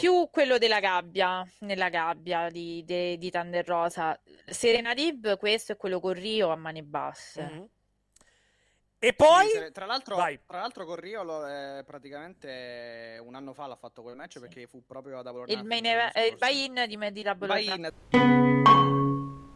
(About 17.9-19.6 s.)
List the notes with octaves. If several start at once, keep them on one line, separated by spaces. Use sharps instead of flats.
C#3 B3
C#6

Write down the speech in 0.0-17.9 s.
più quello della gabbia, nella gabbia di, de- di Thunder Rosa. Serena Dib, questo è quello con Rio a mani basse. Mhm. E poi, Sì, tra l'altro, vai. tra l'altro con Rio lo- eh, praticamente un anno fa l'ha fatto quel match perché fu proprio a Double or Il main event, eh, il buy-in di Medi Double Buy-in,